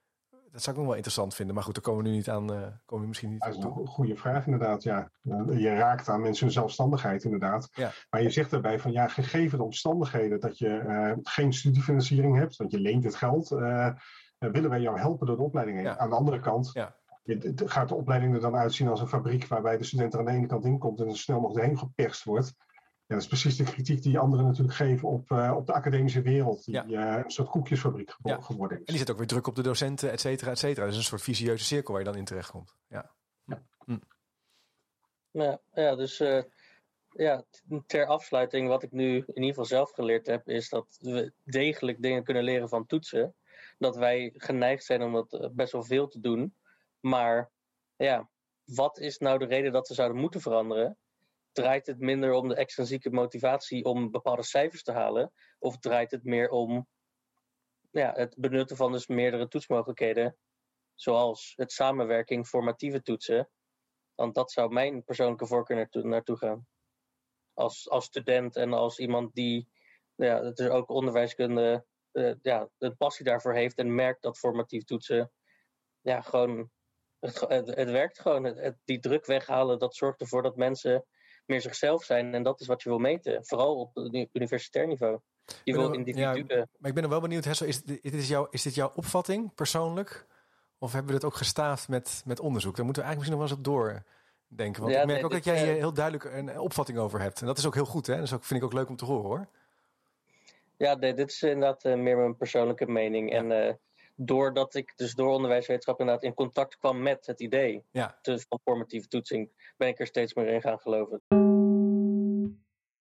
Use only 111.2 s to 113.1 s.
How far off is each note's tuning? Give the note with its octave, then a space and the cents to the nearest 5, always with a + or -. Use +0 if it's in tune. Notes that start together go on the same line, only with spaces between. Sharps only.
G#3 +0 G4 +0